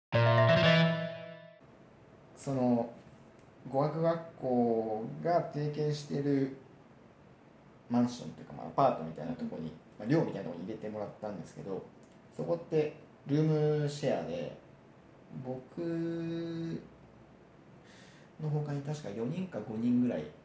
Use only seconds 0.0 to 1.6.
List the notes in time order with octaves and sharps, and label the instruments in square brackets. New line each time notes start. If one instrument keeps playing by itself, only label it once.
[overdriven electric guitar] A#2 [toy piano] D5
[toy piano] E5
E5
[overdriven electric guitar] E3 [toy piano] E5
[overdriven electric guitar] F3
[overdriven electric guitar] E3 [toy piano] D#5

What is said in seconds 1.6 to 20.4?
その語学学校が提携しているマンションっていうか、まあ、アパートみたいなとこに、まあ、寮みたいなとこに入れてもらったんですけどそこってルームシェアで僕 の他に確か4人か5人ぐらい